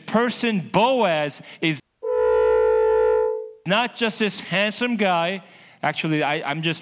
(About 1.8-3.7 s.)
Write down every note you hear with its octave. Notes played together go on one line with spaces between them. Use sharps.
A4 B4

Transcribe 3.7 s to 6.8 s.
not just this handsome guy Actually, I, am just